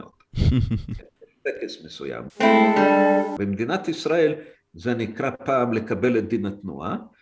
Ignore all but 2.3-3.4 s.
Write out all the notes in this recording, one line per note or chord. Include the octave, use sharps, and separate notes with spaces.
G#3 A3 C4 E4 A4
G3 D4